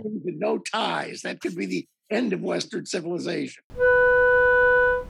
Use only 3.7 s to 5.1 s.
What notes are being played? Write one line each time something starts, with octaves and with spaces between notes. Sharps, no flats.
B4